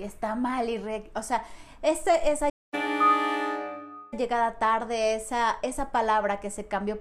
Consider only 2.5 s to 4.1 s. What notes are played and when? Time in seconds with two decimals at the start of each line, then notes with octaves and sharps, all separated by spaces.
2.72 G#2 D4
3.00 D#6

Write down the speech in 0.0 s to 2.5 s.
está mal y o sea, esa